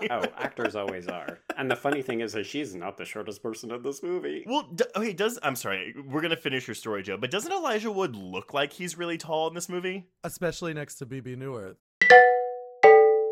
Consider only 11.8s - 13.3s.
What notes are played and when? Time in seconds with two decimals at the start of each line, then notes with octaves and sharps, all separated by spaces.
12.01 B6
12.10 B4 F#5 A6
12.83 A4 D5 G5 B6